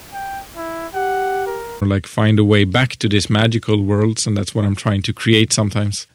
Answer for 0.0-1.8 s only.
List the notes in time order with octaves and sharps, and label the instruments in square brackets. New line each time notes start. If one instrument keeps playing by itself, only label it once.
[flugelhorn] G5
E4
[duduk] G4 [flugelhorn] F#5
[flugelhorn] A#4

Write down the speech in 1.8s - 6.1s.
of like find a way back to these magical worlds and that's what I'm trying to create sometimes.